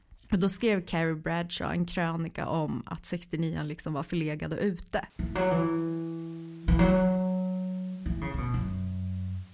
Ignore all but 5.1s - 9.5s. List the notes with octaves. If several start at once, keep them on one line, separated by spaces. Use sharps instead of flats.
E3
F#3
E3
E3
F#3
E3
C#3
C#3
B2
F#2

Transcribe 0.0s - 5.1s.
Och då skrev Carrie Bradshaw en krönika om att 69 liksom var förlegad och ute